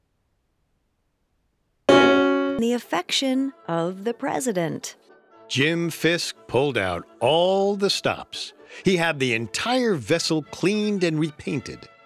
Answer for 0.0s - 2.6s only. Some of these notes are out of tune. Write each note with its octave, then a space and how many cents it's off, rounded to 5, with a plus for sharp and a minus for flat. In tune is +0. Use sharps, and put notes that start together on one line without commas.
C#4 +0 F#4 +0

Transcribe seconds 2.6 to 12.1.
the affection of the president. Jim Fisk pulled out all the stops. He had the entire vessel cleaned and repainted.